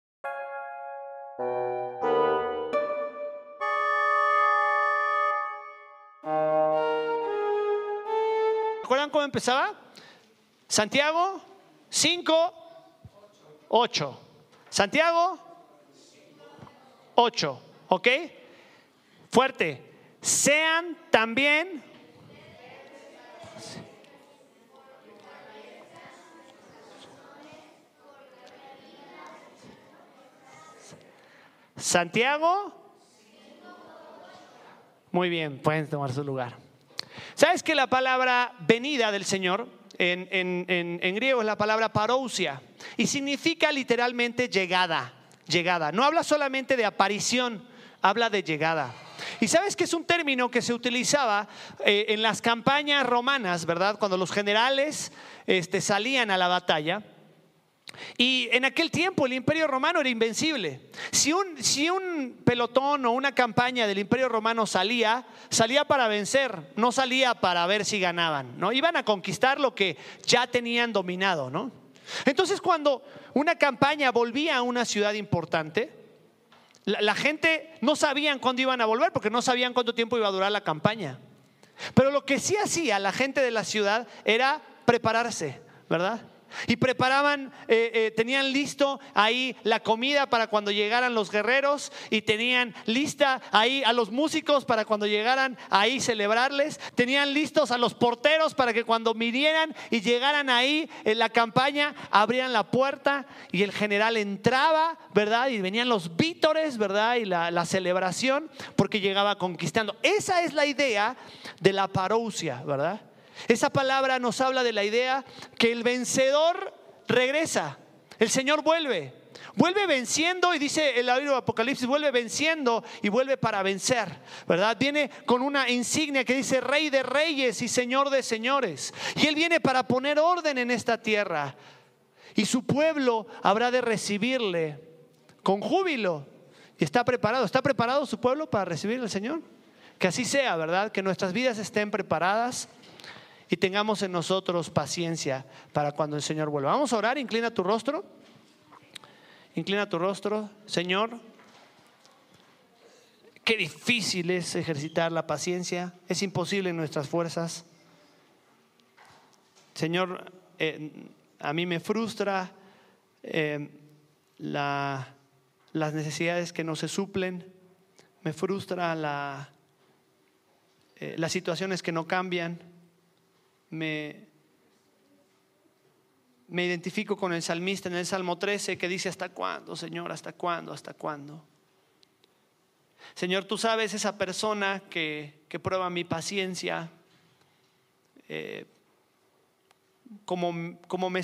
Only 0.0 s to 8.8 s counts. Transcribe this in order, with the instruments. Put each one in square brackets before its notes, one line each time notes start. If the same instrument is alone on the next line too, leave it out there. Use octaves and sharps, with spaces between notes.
[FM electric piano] C#5 F5 G#5
[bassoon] B2 [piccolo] G5
[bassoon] D#2 [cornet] B3 [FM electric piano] G4 A4 A#4 [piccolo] B5
[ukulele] D5
[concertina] G#4 D5 C#6
[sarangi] D#3
A#4
G#4
A4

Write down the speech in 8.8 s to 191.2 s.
acuerdan cómo empezaba? Santiago 5, 8. Santiago 8. ¿Ok? Fuerte. Sean también... Santiago muy bien, pueden tomar su lugar. ¿Sabes que la palabra venida del Señor en, griego es la palabra parousia y significa literalmente llegada, llegada. No habla solamente de aparición, habla de llegada. Y sabes que es un término que se utilizaba eh, en las campañas romanas, ¿verdad? Cuando los generales este, salían a la batalla y en aquel tiempo el imperio romano era invencible. Si un, si un, pelotón o una campaña del imperio romano salía, salía para vencer, no salía para ver si ganaban. ¿no? Iban a conquistar lo que ya tenían dominado. ¿no? Entonces cuando una campaña volvía a una ciudad importante, la, gente no sabían cuándo iban a volver porque no sabían cuánto tiempo iba a durar la campaña. Pero lo que sí hacía la gente de la ciudad era prepararse, ¿verdad? Y preparaban, eh, eh, tenían listo ahí la comida para cuando llegaran los guerreros y tenían lista ahí a los músicos para cuando llegaran ahí celebrarles. Tenían listos a los porteros para que cuando vinieran y llegaran ahí en la campaña abrieran la puerta y el general entraba, ¿verdad? Y venían los vítores, ¿verdad? Y la, la celebración porque llegaba conquistando. Esa es la idea de la parousia, ¿verdad? Esa palabra nos habla de la idea que el vencedor regresa, el Señor vuelve. Vuelve venciendo y dice el libro de Apocalipsis, vuelve venciendo y vuelve para vencer, ¿verdad? Viene con una insignia que dice Rey de Reyes y Señor de Señores. Y Él viene para poner orden en esta tierra. Y su pueblo habrá de recibirle con júbilo. Y está preparado, ¿está preparado su pueblo para recibir al Señor? Que así sea, ¿verdad? Que nuestras vidas estén preparadas y tengamos en nosotros paciencia para cuando el Señor vuelva. Vamos a orar, inclina tu rostro. Inclina tu rostro, Señor. Qué difícil es ejercitar la paciencia, es imposible en nuestras fuerzas. Señor, eh, a mí me frustra eh, las necesidades que no se suplen, me frustra eh, las situaciones que no cambian me, me identifico con el salmista en el Salmo 13 que dice, ¿hasta cuándo, Señor? ¿Hasta cuándo? ¿Hasta cuándo? Señor, tú sabes esa persona que, que prueba mi paciencia, eh, como, me he